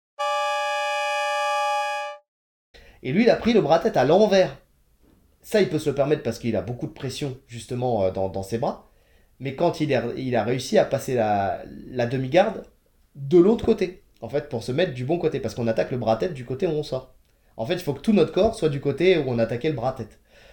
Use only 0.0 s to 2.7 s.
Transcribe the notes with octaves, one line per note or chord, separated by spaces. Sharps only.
D5 G#5